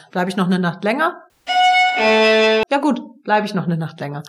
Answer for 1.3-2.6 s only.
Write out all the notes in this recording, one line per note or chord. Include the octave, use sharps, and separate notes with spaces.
F#5
A3